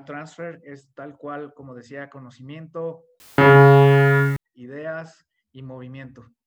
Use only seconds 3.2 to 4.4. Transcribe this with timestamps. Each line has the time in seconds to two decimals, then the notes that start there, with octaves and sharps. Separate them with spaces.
3.38 C#3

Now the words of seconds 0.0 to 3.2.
transfer es tal cual, como decía, conocimiento,